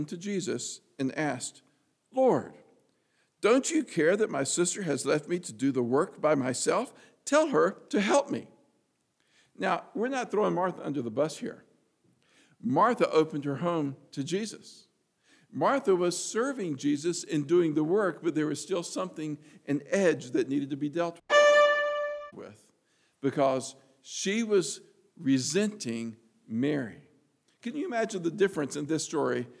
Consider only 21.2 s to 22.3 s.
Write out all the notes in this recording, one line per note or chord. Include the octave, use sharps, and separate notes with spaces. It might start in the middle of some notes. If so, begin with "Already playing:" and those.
D5